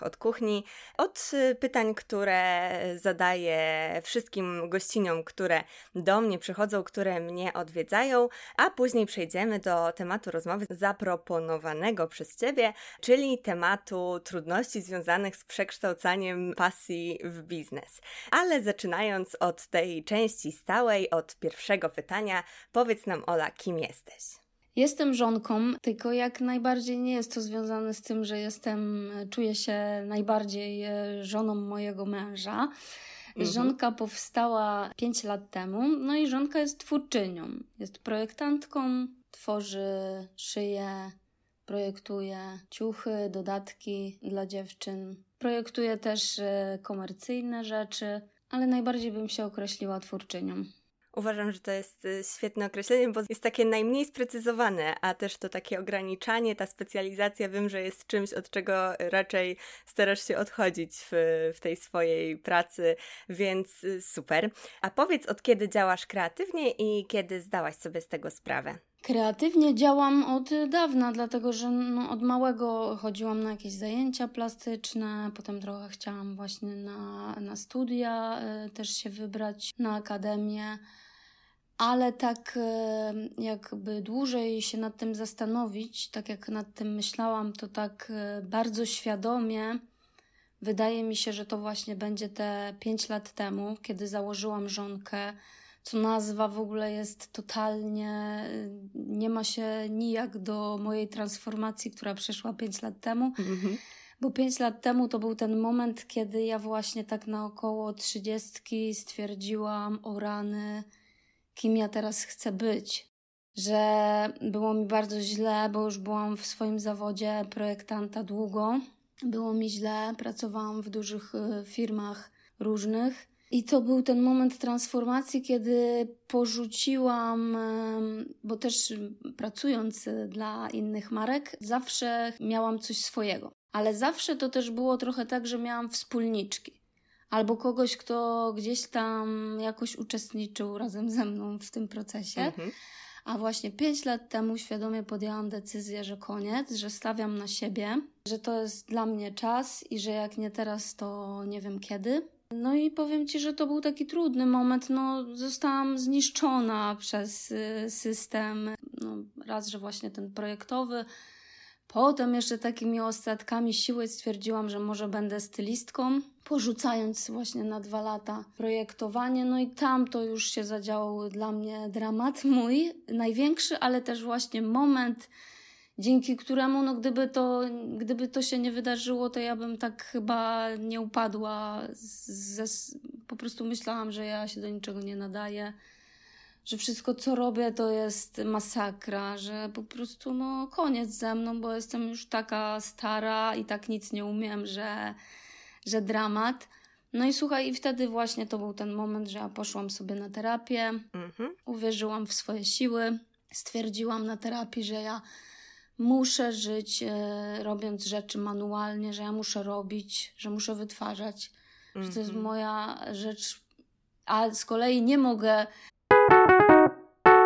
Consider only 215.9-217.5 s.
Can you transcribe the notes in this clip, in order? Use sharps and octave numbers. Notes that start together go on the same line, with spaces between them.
G#4 B4
F#4 A4
F#4
G#4
D#4 F#4
F#4 A4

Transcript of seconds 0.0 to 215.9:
od kuchni, od y, pytań, które zadaję wszystkim gościniom, które do mnie przychodzą, które mnie odwiedzają, a później przejdziemy do tematu tematu rozmowy zaproponowanego przez Ciebie, czyli tematu trudności związanych z przekształcaniem pasji w biznes. Ale zaczynając od tej części stałej, od pierwszego pytania, powiedz nam Ola, kim jesteś? Jestem żonką, tylko jak najbardziej nie jest to związane z tym, że jestem, czuję się najbardziej e, żoną mojego męża. Mhm. Żonka powstała 5 lat temu, no i żonka jest twórczynią. Jest projektantką, tworzy, szyje, projektuje ciuchy, dodatki dla dziewczyn. Projektuje też e, komercyjne rzeczy, ale najbardziej bym się określiła twórczynią. Uważam, że to jest y, świetne określenie, bo jest takie najmniej sprecyzowane, a też to takie ograniczanie, ta specjalizacja, wiem, że jest czymś, od czego raczej starasz się odchodzić w, w tej swojej pracy, więc y, super. A powiedz, od kiedy działasz kreatywnie i kiedy zdałaś sobie z tego sprawę? Kreatywnie działam od dawna, dlatego że no, od małego chodziłam na jakieś zajęcia plastyczne, potem trochę chciałam właśnie na, na studia y, też się wybrać, na akademię. Ale tak y, jakby dłużej się nad tym zastanowić, tak jak nad tym myślałam, to tak y, bardzo świadomie wydaje mi się, że to właśnie będzie te pięć lat temu, kiedy założyłam żonkę co nazwa w ogóle jest totalnie, nie ma się nijak do mojej transformacji, która przeszła 5 lat temu. Mm-hmm. Bo 5 lat temu to był ten moment, kiedy ja właśnie tak na około trzydziestki stwierdziłam o rany, kim ja teraz chcę być. Że było mi bardzo źle, bo już byłam w swoim zawodzie projektanta długo. Było mi źle, pracowałam w dużych y, firmach różnych i to był ten moment transformacji, kiedy porzuciłam, bo też pracując dla innych marek, zawsze miałam coś swojego. Ale zawsze to też było trochę tak, że miałam wspólniczki. Albo kogoś, kto gdzieś tam jakoś uczestniczył razem ze mną w tym procesie. Mhm. A właśnie pięć lat temu świadomie podjęłam decyzję, że koniec, że stawiam na siebie, że to jest dla mnie czas i że jak nie teraz, to nie wiem kiedy. No i powiem Ci, że to był taki trudny moment. No, zostałam zniszczona przez y, system. No, raz, że właśnie ten projektowy. Potem jeszcze takimi ostatkami siły stwierdziłam, że może będę stylistką, porzucając właśnie na dwa lata projektowanie. No i tam to już się zadziałał dla mnie dramat mój, największy, ale też właśnie moment, dzięki któremu, no gdyby to, gdyby to się nie wydarzyło, to ja bym tak chyba nie upadła. Ze, po prostu myślałam, że ja się do niczego nie nadaję, że wszystko, co robię, to jest masakra, że po prostu, no, koniec ze mną, bo jestem już taka stara i tak nic nie umiem, że, że dramat. No i słuchaj, i wtedy właśnie to był ten moment, że ja poszłam sobie na terapię, mhm. uwierzyłam w swoje siły, stwierdziłam na terapii, że ja muszę żyć e, robiąc rzeczy manualnie, że ja muszę robić, że muszę wytwarzać, mm -hmm. że to jest mhm. moja rzecz, a z kolei nie mogę